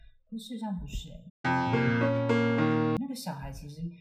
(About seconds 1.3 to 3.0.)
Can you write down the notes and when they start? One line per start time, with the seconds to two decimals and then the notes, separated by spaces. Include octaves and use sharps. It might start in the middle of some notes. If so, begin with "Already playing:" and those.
1.44 F2 C3
1.66 A#2
1.73 C3 A#3
1.87 A#2
2.01 C#4
2.29 A#3
2.58 D#3